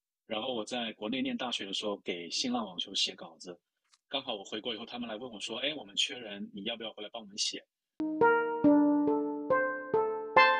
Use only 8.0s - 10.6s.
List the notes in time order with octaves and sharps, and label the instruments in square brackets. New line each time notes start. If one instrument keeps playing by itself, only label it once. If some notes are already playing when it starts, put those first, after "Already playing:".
Already playing: [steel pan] D#4
A#4
D4
A4
C5
A4
C5 A5 C6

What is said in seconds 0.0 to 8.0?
然后我在国内念大学的时候，给新浪网球写稿子，刚好我回国以后，他们来问我说：“哎，我们缺人，你要不要回来帮我们写？”